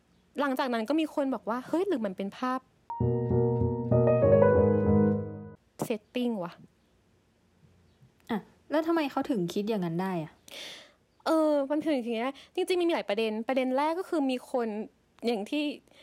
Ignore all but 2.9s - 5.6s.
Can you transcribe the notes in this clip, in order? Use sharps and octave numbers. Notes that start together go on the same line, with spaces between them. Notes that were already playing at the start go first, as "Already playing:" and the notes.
Already playing: A#5
B2 A#3
B2 A#3
B2 A#3
B2 A#3 D#5
D#5
G#2 D#3 G#3 C#5
C#5
B4
G#2 D#3 G#3
G#2 D#3 G#3